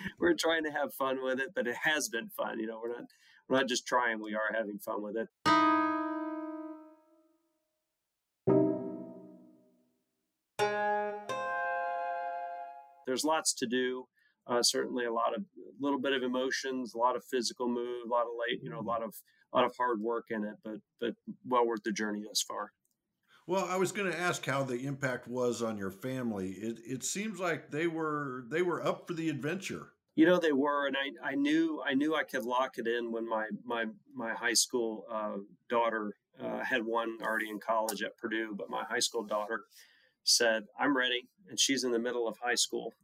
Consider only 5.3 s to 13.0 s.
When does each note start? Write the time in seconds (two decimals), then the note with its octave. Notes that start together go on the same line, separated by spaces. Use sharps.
5.46 D#4 E4
8.47 C3 F#3 G3 B3 D#4 E4
10.59 G#3
11.29 C5 F5 G#5